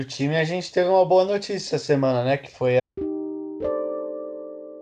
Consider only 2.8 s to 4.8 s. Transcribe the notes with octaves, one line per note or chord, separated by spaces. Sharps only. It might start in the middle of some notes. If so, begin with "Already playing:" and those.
D#4 G4
A4 C5 D5